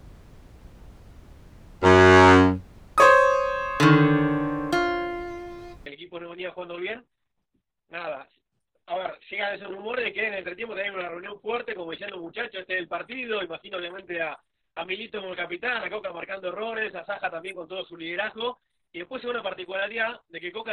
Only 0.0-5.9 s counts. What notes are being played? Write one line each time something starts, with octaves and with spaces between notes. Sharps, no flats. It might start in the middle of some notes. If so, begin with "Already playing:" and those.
F#2
C5 C#5 D#6
D3 D#3
F4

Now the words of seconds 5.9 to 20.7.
el equipo no venía jugando bien, nada, a ver, llega ese rumor de que en el entretiempo tenemos una reunión fuerte, como diciendo muchachos, este es el partido, imagino obviamente a, a Milito como el capitán, a Coca marcando errores, a Saja también con todo su liderazgo, y después hay una particularidad de que Coca